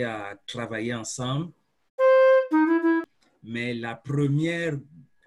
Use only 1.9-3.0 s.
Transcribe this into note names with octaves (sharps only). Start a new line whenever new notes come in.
C5
D#4
E4
E4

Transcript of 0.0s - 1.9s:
à travailler ensemble.